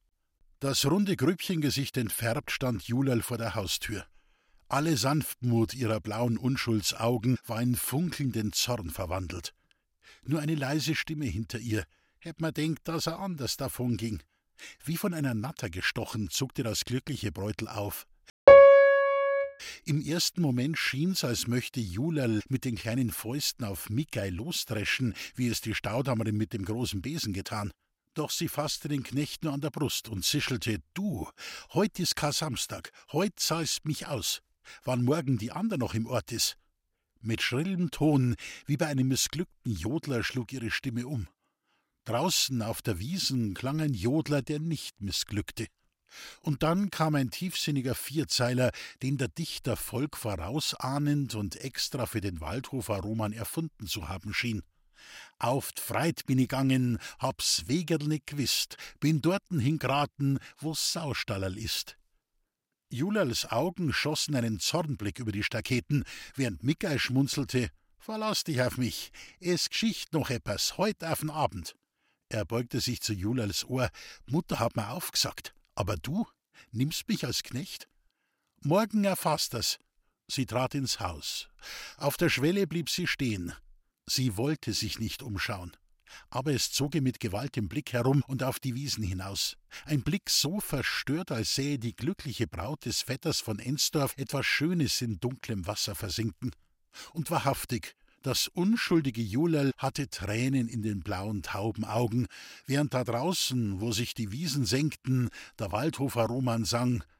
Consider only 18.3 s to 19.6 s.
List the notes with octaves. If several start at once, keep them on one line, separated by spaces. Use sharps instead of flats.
C#5